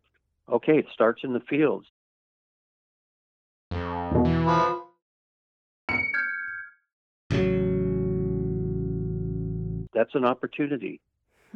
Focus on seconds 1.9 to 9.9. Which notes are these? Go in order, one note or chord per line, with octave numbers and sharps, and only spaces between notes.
F2
E2 B2
E3
F3 B4
C#7
F6 G6 G#6
A1 C#3 E3 F#3